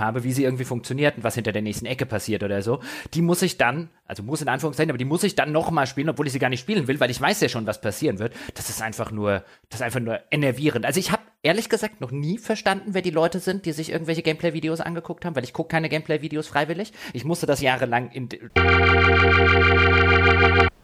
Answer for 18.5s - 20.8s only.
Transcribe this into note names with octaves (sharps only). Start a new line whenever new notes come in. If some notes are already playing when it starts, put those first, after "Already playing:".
F2 G4 A#4 F5 G5